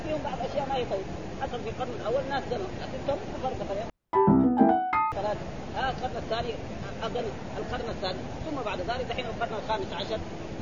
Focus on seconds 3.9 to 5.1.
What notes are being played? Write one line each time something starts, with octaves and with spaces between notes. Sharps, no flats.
G4 A5 B5
C2 C3
B3
A#3 E4 G5 G#5
F#5
A5 D#6 C7